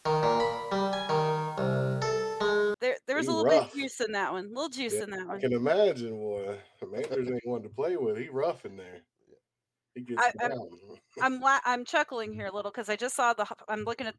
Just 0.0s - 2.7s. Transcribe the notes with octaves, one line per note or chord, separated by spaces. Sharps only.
D#3
A#2
B5
G3
G#5
D#3
C2
A4
G#3